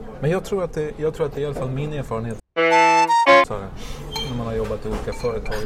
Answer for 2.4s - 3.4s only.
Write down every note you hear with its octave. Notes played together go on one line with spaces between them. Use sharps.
E3
A5
A#5
C#4 F4 C#5